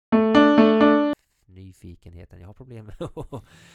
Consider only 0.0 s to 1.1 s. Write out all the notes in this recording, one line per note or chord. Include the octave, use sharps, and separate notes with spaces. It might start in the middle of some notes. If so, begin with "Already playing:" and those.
A3
D4
A3
D4